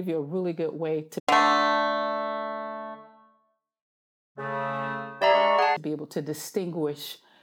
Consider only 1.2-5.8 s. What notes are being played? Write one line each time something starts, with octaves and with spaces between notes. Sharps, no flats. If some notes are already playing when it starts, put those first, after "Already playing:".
D3 A3
C#3 A3
G3 E4 G#4 D5 E5 A#5
G#3 D4 C#6
G#4 F#5 A5